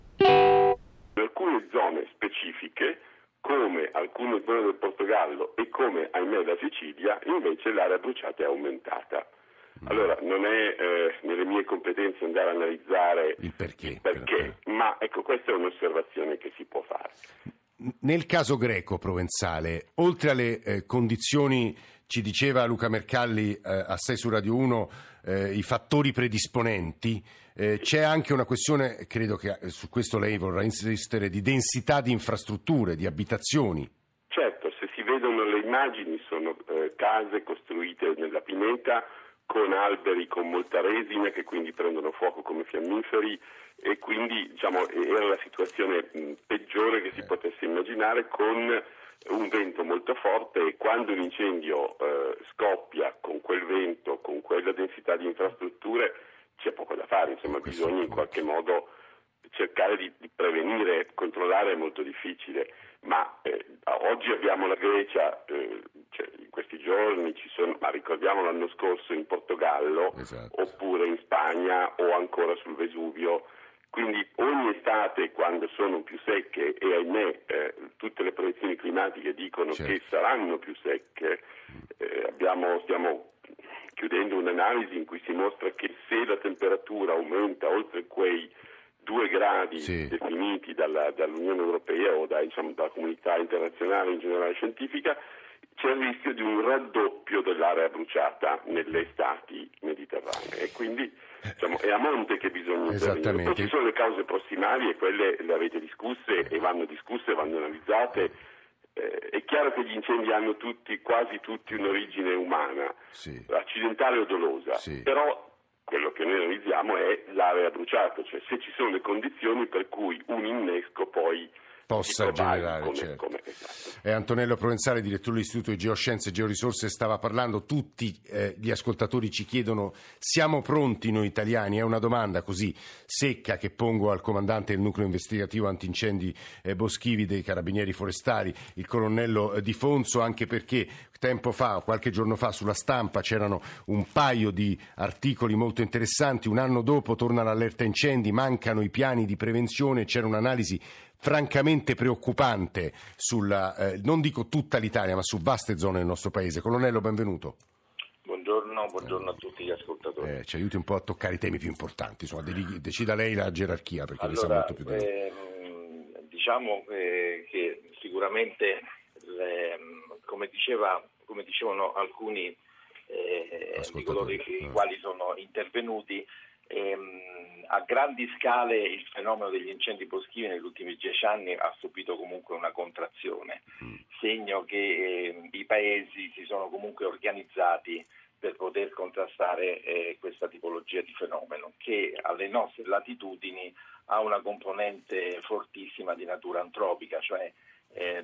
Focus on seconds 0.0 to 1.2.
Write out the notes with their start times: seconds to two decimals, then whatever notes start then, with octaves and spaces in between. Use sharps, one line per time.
0.21 G4
0.25 F#5
0.28 B4